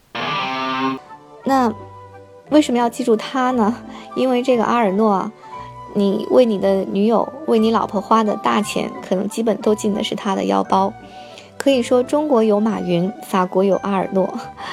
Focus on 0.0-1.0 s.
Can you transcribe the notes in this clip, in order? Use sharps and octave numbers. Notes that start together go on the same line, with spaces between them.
A#2
E2
D3
G3
C3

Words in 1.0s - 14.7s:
那。为什么要记住他呢？因为这个阿尔诺，你为你的女友、为你老婆花的大钱，可能基本都进的是他的腰包。可以说，中国有马云，法国有阿尔诺。